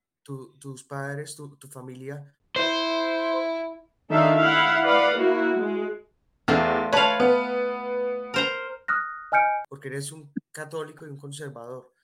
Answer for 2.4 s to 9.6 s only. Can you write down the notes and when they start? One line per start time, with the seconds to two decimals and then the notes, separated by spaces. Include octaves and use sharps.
2.56 E4 C5
4.10 D#3 D4 D#4 A4 E5 F5
4.38 E4 F5 F#5
4.84 B4 D5 F5 F#5
5.18 A#3 E4 F#4
5.56 G#3
6.48 E2 A3 F4 C5
6.93 B4 C#5 F5 A5
7.20 B3
8.34 A#4 C5 A#5
8.88 D#6 F6 F#6 A#6
9.32 D#5 G#5 F6 G6 C#7 D7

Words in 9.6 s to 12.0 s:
Porque eres un católico y un conservador.